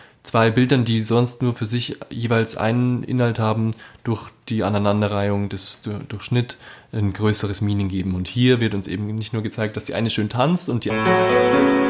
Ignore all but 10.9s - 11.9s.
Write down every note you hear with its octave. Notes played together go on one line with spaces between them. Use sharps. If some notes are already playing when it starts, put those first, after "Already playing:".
Already playing: A2
F#3
B3
C#3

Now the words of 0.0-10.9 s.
zwei Bildern, die sonst nur für sich jeweils einen Inhalt haben, durch die Aneinanderreihung des durch Schnitt ein größeres Meaning geben. Und hier wird uns eben nicht nur gezeigt, dass die eine schön tanzt und die